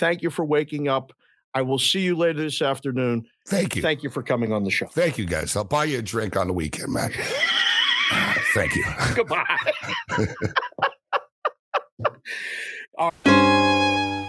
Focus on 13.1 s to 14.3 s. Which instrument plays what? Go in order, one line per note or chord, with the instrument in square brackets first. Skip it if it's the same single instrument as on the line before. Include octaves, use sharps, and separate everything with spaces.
[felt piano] G2 G3 [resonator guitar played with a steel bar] C#4 C5 [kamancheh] G#5